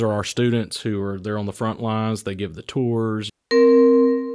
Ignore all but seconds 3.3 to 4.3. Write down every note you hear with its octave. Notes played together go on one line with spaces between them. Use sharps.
C4 A#4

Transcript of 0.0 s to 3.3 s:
are our students who are there on the front lines. They give the tours.